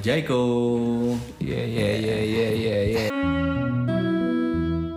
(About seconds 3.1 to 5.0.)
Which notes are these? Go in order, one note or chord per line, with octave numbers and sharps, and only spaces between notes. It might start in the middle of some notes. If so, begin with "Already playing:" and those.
Already playing: C#4
E2
B2
F#3 E4
B3
E2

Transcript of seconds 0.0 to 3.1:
Jaiko. Iya iya iya iya iya iya